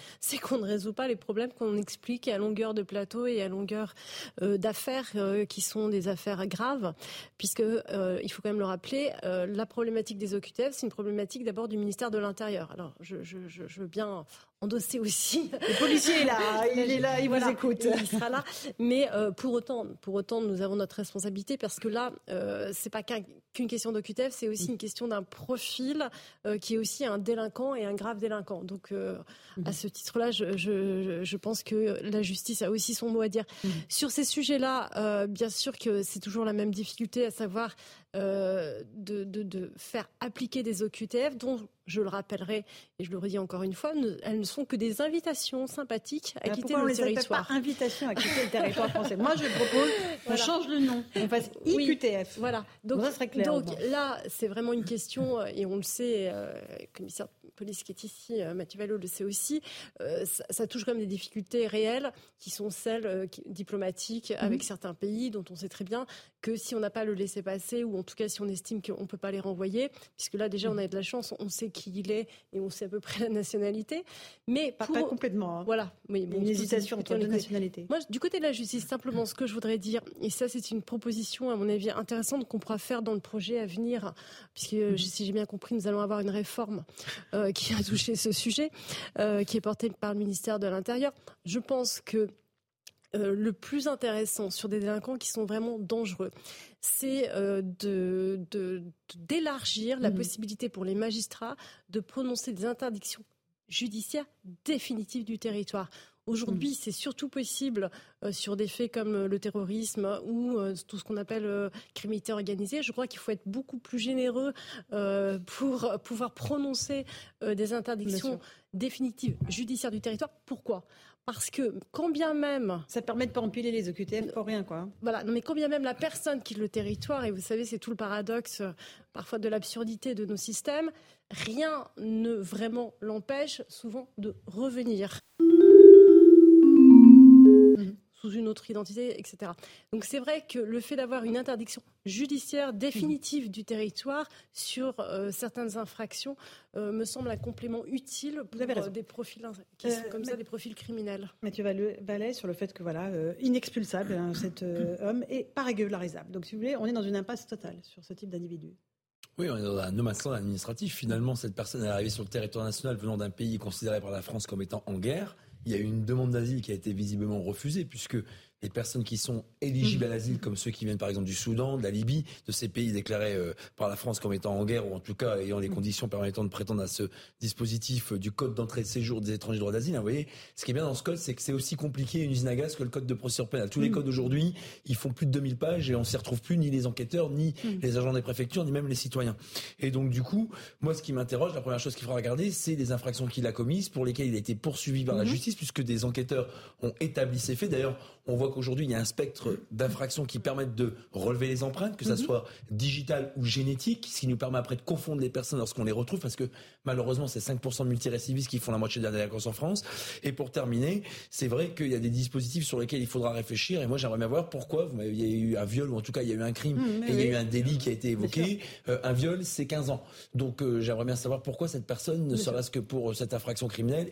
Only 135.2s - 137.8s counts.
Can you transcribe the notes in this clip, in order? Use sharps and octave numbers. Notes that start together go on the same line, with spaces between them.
E4
F4
G4
G#4
G4
F4
E4
C#4
C4
A#3
C4
G#4